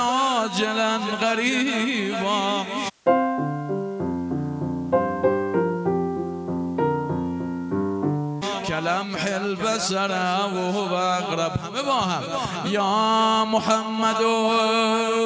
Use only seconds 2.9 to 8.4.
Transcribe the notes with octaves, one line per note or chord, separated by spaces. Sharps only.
C4 C5 F5
D3
G3
F2
D3
F2
G2 C5 F5
G2 G4 C5
F3 A#4
F2 G4
F3
F2
D3 A#4
F2
F2
G2
D3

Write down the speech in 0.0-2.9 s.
عاجلا غريبا.